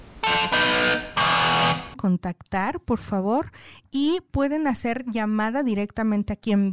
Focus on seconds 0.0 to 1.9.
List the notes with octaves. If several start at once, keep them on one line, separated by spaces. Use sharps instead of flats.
F3 A4
B3 D#4
E2 B2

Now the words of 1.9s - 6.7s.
contactar, por favor, y pueden hacer llamada directamente aquí en